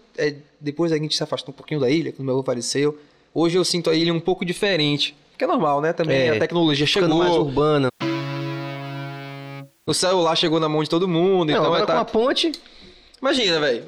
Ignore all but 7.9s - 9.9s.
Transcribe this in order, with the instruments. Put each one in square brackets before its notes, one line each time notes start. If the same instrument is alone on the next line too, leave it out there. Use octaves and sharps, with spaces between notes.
[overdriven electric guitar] C#3 [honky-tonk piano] E4